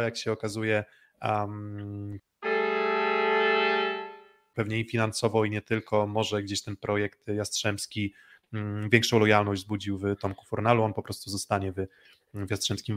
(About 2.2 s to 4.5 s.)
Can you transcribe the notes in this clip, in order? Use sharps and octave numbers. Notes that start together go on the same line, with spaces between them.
G3 A3 G#4 A4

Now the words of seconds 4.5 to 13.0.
pewnie i finansowo, i nie tylko, może gdzieś ten projekt Jastrzębski większą lojalność wzbudził w Tomku Fornalu, on po prostu zostanie w w Jastrzębskim